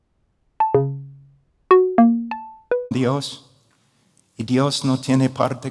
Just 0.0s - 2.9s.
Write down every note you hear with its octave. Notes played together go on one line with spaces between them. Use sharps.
A5
C#3
F#4
A#3
A5
B4